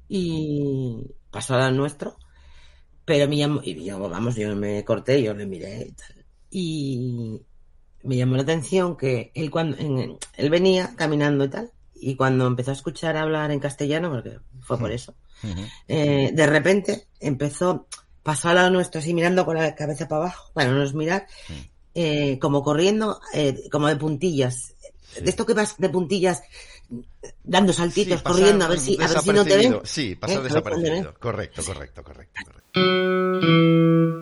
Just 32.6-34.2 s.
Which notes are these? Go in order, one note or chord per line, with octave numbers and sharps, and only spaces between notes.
F#3
E3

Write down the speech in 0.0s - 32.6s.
Y pasó al nuestro. Pero me llamó... Y yo, vamos, yo me corté, yo le miré y tal. Y me llamó la atención que él cuando... en- él venía caminando y tal. Y cuando empezó a escuchar hablar en castellano, porque fue por eso, Ujú. eh, de repente empezó, pasó al lado nuestro así mirando con la cabeza para abajo, bueno, no es mirar, eh, como corriendo, eh, como de puntillas. De esto que vas de puntillas dando saltitos, Sí, pasar corriendo a ver si, a ver si no te ven. Sí, pasar ¿Eh? A ven. Correcto, correcto, correcto, correcto.